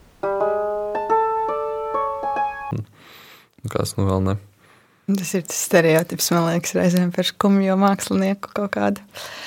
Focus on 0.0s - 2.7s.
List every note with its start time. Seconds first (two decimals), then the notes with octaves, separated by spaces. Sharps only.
0.23 G3
0.40 G#3
0.95 A5
1.10 A4
1.48 D5
1.94 C#5
2.23 G#5
2.36 G#5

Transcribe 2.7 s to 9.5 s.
un, kāds nu vēl ne. Tas ir tas stereotips, man liekas, reizēm par skumjo mākslinieku kaut kādu.